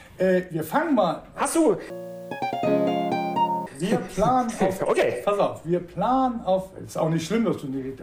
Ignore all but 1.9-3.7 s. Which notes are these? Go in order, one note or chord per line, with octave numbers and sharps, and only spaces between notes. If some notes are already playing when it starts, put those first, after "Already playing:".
Already playing: A#2 F3 C#5
G#5
G5
F5
F2 C3 F3 G#3 C#4 D#5
F5
G5
A#5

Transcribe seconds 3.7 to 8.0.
Wir planen auf. okay. Pass auf, wir planen auf. Ist auch nicht schlimm, dass du nicht.